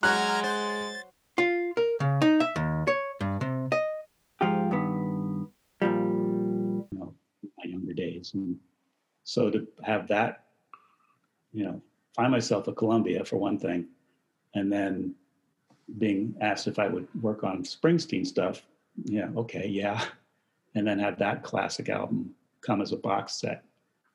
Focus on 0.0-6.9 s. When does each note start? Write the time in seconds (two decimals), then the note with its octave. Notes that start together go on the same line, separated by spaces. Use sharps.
0.03 F#3 G#3 F#4 A#5 F6 F#6 G#6
0.44 C5 A6
1.38 F4
1.77 A#4
2.00 C#3
2.22 D#4
2.40 E5
2.56 D#2
2.87 C#5
3.21 G2
3.41 C3
3.72 D#5
4.41 G#2 F3 F4 G4
4.71 G2 D#3 B3
5.82 A#2 F3 G3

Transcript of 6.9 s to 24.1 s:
you know in my younger days and so to have that you know find myself at columbia for one thing and then being asked if i would work on springsteen stuff yeah okay yeah and then had that classic album come as a box set